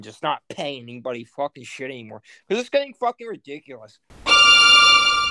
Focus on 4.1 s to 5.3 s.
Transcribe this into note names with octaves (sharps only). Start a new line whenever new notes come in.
D6 F6